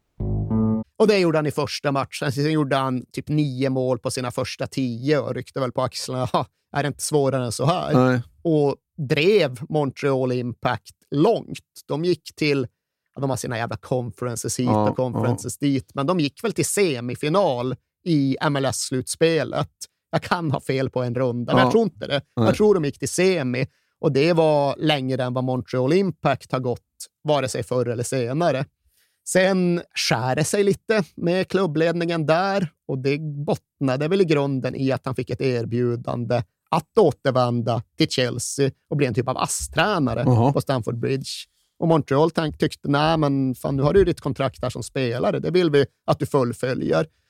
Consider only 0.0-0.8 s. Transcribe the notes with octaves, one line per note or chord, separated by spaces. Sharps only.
G#1
A2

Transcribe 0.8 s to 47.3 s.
Och det gjorde han i första matchen. Sen gjorde han typ nio mål på sina första tio och ryckte väl på axlarna. "Ha, Är det inte svårare än så här? Nej. Och drev Montreal Impact långt. De gick till, ja, de har sina jävla conferences hit Ja, och conferences dit, men de gick väl till semifinal i MLS-slutspelet. Jag kan ha fel på en runda, men Ja. jag tror inte det. Nej. Jag tror de gick till semi och det var längre än vad Montreal Impact har gått, vare sig förr eller senare. Sen skär det sig lite med klubbledningen där och det bottnade väl i grunden i att han fick ett erbjudande att återvända till Chelsea och bli en typ av ASS-tränare Jaha. på Stamford Bridge. Och Montreal tyckte, nej men fan, nu har du ditt kontrakt här som spelare, det vill vi att du fullföljer.